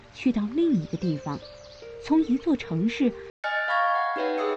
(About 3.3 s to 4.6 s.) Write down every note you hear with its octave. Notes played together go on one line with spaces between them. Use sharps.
D#5 G#5 F6 F#6 A6 C#7
F5 B5 C#6 G#6 A#6
F#5
D#4 G4 B4 C#5 E5 F#5
G#4 E5 D#6 E6 C#7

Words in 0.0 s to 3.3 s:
去到另一个地方，从一座城市